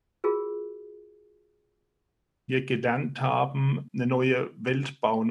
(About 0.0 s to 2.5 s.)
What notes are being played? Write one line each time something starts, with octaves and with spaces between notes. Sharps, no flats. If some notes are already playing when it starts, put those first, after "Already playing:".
F4 F#4 G#4 A#4